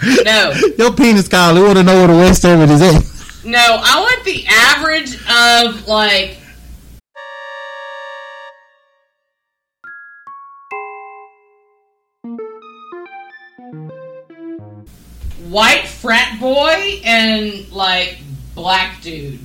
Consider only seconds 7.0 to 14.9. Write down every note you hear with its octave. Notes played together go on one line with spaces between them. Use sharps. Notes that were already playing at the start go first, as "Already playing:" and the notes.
C#5 D5 A#5
F6 G#6
C#6
G#4 G5 B5 C6 C7 E7
A#3
A4
D#6
F4
G5
A6
B3
D#3
C5
E4
G#2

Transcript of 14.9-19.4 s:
white frat boy and like black dude.